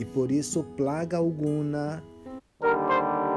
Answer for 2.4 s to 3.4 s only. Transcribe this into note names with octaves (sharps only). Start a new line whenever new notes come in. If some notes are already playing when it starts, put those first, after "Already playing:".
D#2 D3 G3 A#4
C5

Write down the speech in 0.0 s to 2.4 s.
por isso plaga alguma